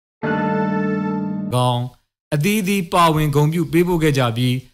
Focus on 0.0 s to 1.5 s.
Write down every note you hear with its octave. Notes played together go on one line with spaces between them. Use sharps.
G2 D#3 G3 A3 A#3 A4 A5 F#6